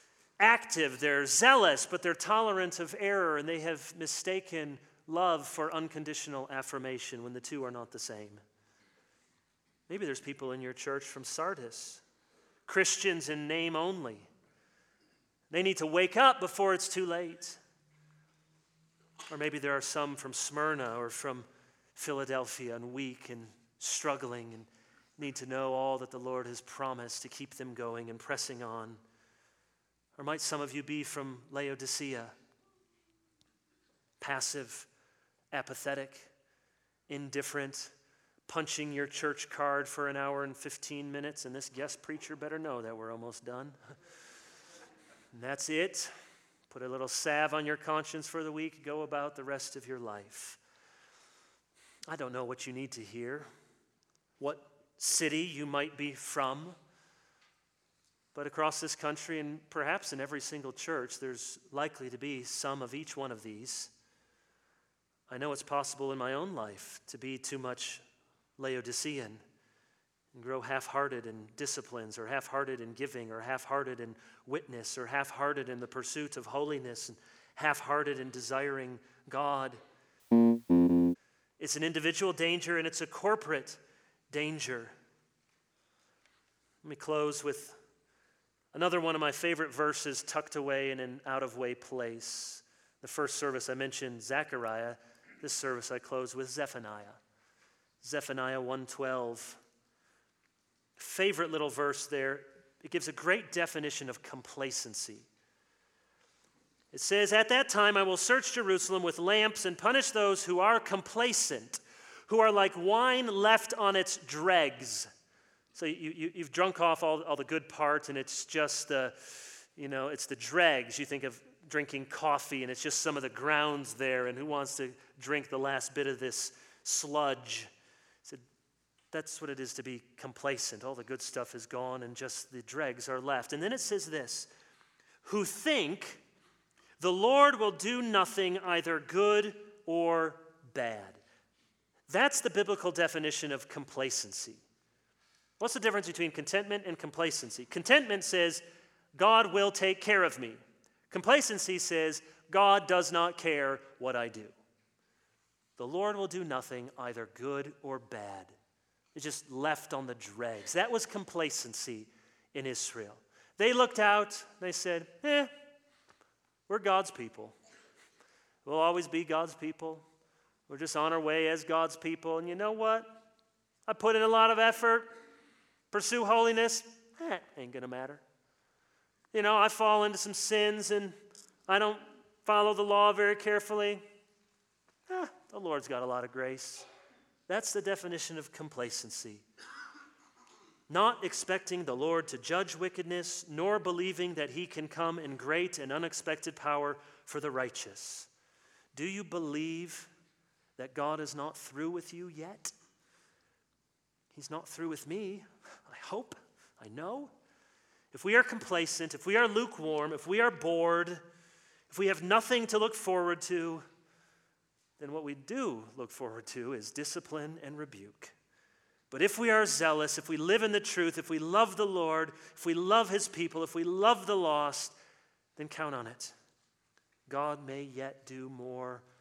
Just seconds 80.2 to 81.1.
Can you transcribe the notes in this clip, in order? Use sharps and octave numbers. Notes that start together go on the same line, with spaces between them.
A#2
F2
F2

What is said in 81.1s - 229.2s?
It's an individual danger and it's a corporate danger. Let me close with another one of my favorite verses tucked away in an out of way place. The first service I mentioned Zechariah. This service I close with Zephaniah. Zephaniah 112 favorite little verse there. It gives a great definition of complacency. It says, At that time I will search Jerusalem with lamps and punish those who are complacent, who are like wine left on its dregs. So you, you, have drunk off all, all the good parts, and it's just the, you know, it's the dregs. You think of drinking coffee, and it's just some of the grounds there, and who wants to drink the last bit of this sludge? That's what it is to be complacent. All the good stuff is gone and just the dregs are left. And then it says this who think the Lord will do nothing either good or bad. That's the biblical definition of complacency. What's the difference between contentment and complacency? Contentment says, God will take care of me. Complacency says, God does not care what I do. The Lord will do nothing, either good or bad. It's just left on the dregs. That was complacency in Israel. They looked out, they said, eh, we're God's people. We'll always be God's people. We're just on our way as God's people. And you know what? I put in a lot of effort, pursue holiness. Eh, ain't going to matter. You know, I fall into some sins and I don't follow the law very carefully. Eh, the Lord's got a lot of grace. That's the definition of complacency. Not expecting the Lord to judge wickedness, nor believing that he can come in great and unexpected power for the righteous. Do you believe that God is not through with you yet? He's not through with me. I hope. I know. If we are complacent, if we are lukewarm, if we are bored, if we have nothing to look forward to, then what we do look forward to is discipline and rebuke. But if we are zealous, if we live in the truth, if we love the Lord, if we love his people, if we love the lost, then count on it. God may yet do more